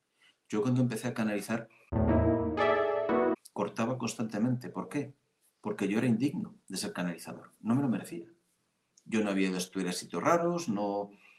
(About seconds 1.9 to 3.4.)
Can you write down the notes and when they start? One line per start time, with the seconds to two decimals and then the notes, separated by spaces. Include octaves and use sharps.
1.92 E2 A2
2.08 A#3 D#4 E4
2.57 G#4 A4 D5 E5
3.09 A#3 B3 E4 F#4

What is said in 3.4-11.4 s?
cortaba constantemente. ¿Por qué? Porque yo era indigno de ser canalizador. No me lo merecía. Yo no había ido a estudiar raros, no